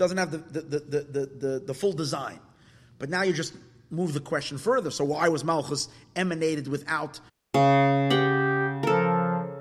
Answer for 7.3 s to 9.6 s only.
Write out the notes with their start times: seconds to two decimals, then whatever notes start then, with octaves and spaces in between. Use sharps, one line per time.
7.54 C#3
8.10 G4 F#5 G5 B5
8.83 F3 A4 A#4